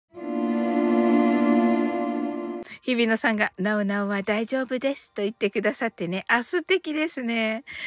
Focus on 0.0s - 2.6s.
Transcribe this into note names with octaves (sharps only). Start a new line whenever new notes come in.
A#3 B3 D4 E4 F4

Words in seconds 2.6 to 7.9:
日比野さんが、なおなおは大丈夫です。と言ってくださってね。あ、素敵ですね。